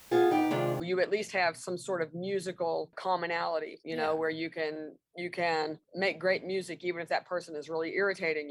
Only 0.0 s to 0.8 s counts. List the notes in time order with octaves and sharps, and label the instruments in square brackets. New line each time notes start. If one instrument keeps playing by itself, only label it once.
[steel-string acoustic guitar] B2 B3 F4 G#4
D#4 G4
C3 D#3 G#3 D4 F4